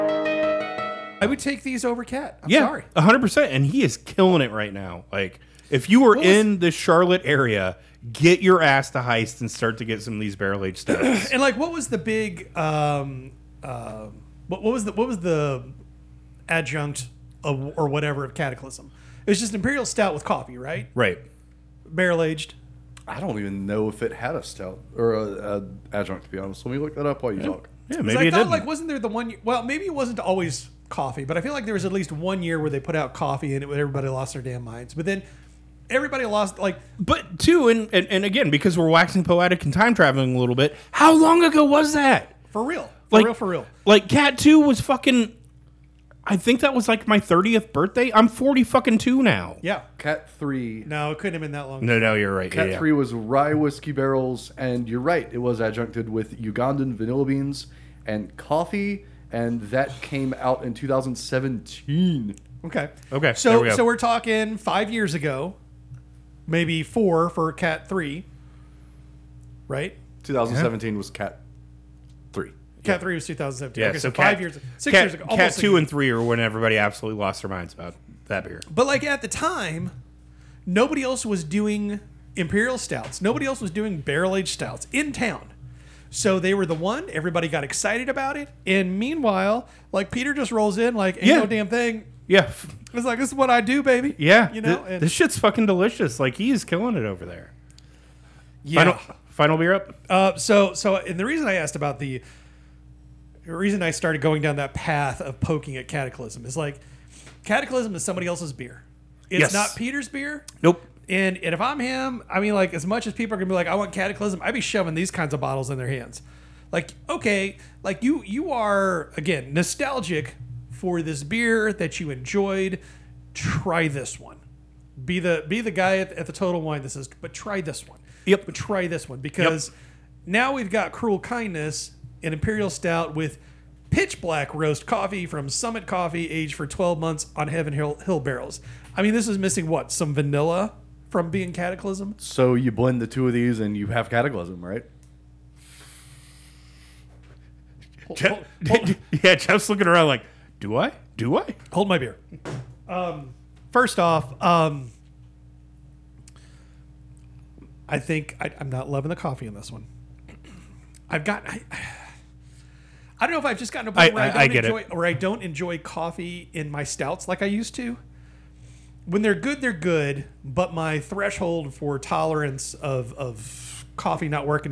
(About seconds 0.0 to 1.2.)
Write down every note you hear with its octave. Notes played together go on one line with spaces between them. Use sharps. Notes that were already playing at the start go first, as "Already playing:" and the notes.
Already playing: D#3 G#3 D#4
E5
D#5
E5
F#5
E5